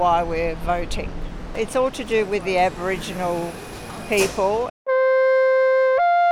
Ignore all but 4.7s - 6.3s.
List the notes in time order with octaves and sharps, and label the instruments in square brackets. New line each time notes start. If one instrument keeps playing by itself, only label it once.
[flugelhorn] C5
F5